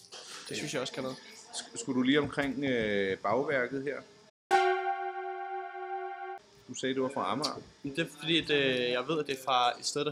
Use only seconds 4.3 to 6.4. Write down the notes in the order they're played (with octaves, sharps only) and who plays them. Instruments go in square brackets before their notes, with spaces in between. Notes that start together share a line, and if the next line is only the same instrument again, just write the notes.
[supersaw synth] F#4 F5 G5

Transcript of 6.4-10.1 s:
Du sagde, det var fra Amager. Men det er fordi, at, øh, jeg ved, at det er fra et sted, der